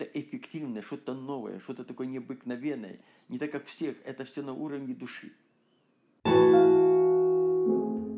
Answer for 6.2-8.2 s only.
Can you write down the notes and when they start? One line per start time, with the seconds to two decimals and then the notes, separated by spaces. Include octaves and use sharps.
6.25 E3 A3 F#4 A5
6.53 F5
7.66 A3 C4 G#4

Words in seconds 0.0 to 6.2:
что-то эффективное, что-то новое, что-то такое необыкновенное. Не так, как всех, это все на уровне души.